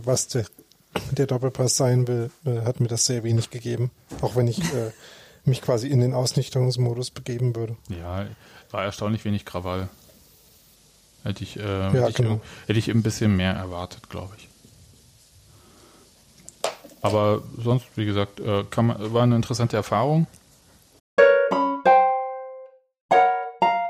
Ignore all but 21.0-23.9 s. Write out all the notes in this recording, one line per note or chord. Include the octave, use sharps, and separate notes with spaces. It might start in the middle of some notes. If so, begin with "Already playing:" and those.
A#4 B4 C#5
C#4 B5
C5 G5
A#4 C#5 F#5 B5
F5 A#5